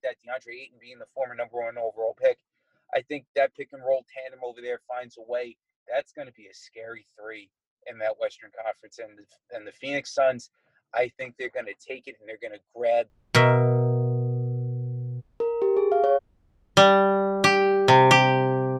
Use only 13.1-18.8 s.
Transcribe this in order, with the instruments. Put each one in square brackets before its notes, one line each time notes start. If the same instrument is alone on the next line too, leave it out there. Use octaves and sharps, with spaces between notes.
[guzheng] B2 A#4 E5
[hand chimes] A#4
G4
G#4
F5
C#5
[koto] G3
G4
C3
G4